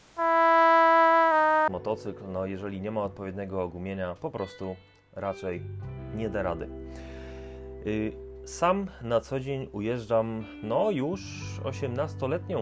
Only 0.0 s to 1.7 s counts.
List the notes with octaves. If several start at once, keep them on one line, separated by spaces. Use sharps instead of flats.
E4
D#4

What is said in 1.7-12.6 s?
motocykl, no jeżeli nie ma odpowiedniego ogumienia, po prostu raczej nie da rady. Sam na co dzień ujeżdżam, no już 18-letnią